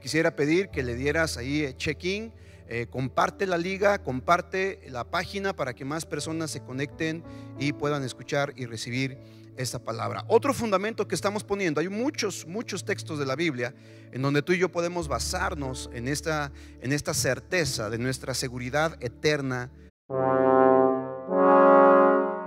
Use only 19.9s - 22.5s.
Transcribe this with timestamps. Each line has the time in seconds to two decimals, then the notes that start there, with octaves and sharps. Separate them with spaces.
20.10 F#2 C3
21.30 F#3 G#3 C#4